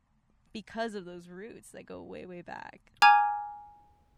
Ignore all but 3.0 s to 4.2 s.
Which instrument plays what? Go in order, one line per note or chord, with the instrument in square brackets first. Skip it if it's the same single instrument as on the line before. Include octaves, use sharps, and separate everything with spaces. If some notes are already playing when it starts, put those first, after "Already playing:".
[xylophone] G#5 A#5 D6 F6 G#6 D#7